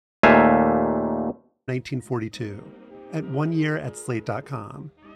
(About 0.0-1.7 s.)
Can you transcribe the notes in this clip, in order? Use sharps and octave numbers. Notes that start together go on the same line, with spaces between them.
D#2 A#2 A3 E5 F5 G#5